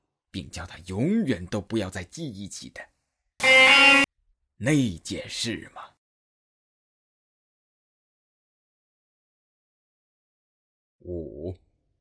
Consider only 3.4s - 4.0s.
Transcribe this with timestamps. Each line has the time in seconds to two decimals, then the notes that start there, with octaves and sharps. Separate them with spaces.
3.44 C4
3.67 C#4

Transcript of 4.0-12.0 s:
那件事吗？五，